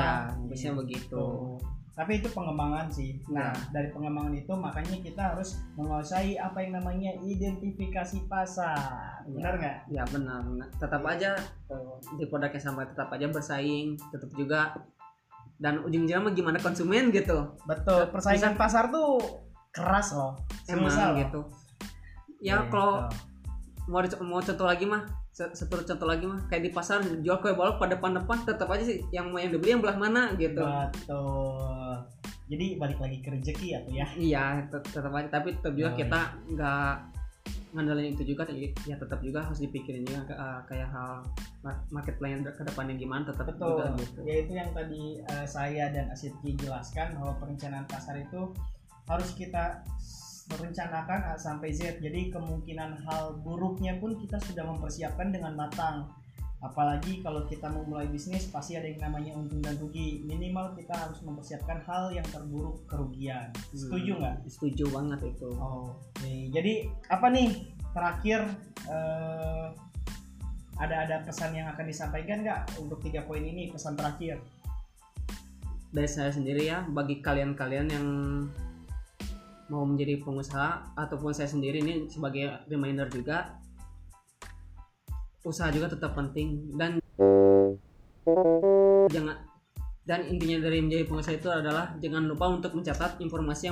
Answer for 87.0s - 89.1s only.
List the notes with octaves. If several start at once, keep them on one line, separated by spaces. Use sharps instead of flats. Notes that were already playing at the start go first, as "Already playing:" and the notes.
G2
E3
F#3
E3
G3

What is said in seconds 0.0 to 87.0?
ya biasanya begitu Tuh. Tapi itu pengembangan sih. Nah. Ya. dari pengembangan itu makanya kita harus menguasai apa yang namanya identifikasi pasar. Ya. benar nggak? Ya benar. Nah, tetap Iya. aja di produknya sampai tetap aja bersaing tetap juga. Dan ujung-ujungnya mah gimana konsumen gitu. Betul persaingan pasar tuh keras loh. Emang gitu. Ya Gitu. kalau mau mau contoh lagi mah satu contoh lagi mah kayak di pasar jual kue balok pada depan-depan tetap aja sih yang mau yang dibeli yang belah mana gitu. Betul. Jadi balik lagi ke rezeki ya tuh ya? Iya tet- tetap aja. Tapi tetap juga Oh, kita nggak ngandelin itu juga jadi ya tetap juga harus dipikirin juga eh, kayak hal mar- market plan ke depannya gimana tetap Betul. juga gitu. Yaitu yang tadi eh, saya dan Asidki jelaskan bahwa perencanaan pasar itu harus kita merencanakan A sampai Z. Jadi kemungkinan hal buruknya pun kita sudah mempersiapkan dengan matang. Apalagi kalau kita mau mulai bisnis pasti ada yang namanya untung dan rugi. Minimal kita harus mempersiapkan hal yang terburuk kerugian. Setuju nggak? Hmm, setuju banget itu Oh, oke. Jadi apa nih terakhir eh, ada ada pesan yang akan disampaikan nggak untuk tiga poin ini pesan terakhir? dari saya sendiri ya bagi kalian-kalian yang mau menjadi pengusaha ataupun saya sendiri ini sebagai reminder juga usaha juga tetap penting. Dan